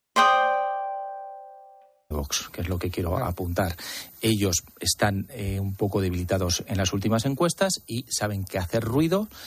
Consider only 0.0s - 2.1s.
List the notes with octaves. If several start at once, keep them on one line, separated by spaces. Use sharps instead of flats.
C5 D5 G5 D#6